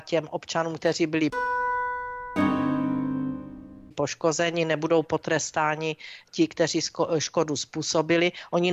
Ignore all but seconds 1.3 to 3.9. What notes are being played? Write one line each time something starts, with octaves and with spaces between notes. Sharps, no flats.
B4
D2 G2 C4 D#4 C#5 F#5